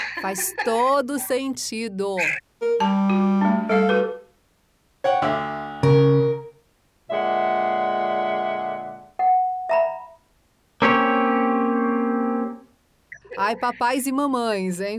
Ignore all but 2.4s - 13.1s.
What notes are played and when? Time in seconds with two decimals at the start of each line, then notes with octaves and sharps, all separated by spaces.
2.62 A#4
2.80 G3 A5
3.10 F#4
3.41 A3 D4
3.69 G3 A4 F5
3.89 F#4 G4 B4
5.04 C#5 F#5 G5
5.22 D2 D3 E5
5.83 C#3 A#4
7.10 A#2 D3 G#3 E5 F#5
9.19 F#5
9.69 E5 A#5 B5
10.82 A#3 C4 C#4 G4 C#5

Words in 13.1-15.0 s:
Ai, papais e mamães, hein?